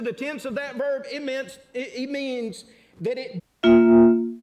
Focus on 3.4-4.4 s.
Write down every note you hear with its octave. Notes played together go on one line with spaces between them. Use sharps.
A#3 F4 E5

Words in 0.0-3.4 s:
the tense of that verb, it means, it, means that it